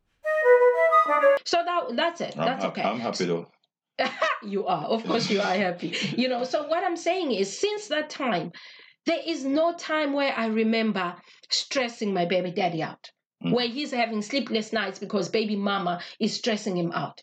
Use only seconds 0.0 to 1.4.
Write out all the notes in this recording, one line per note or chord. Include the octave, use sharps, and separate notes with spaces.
D#5
B4
B4
E5
D#6
D4
C#5